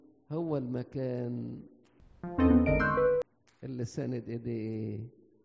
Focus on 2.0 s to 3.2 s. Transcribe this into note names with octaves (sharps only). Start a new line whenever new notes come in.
F3
E2 C4 C#4 A4 D#5
B3
G#1 D3 A#4 D#5 D7
C6 C#6 E6 F#6 G6
B4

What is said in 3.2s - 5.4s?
اللي ساند إيديه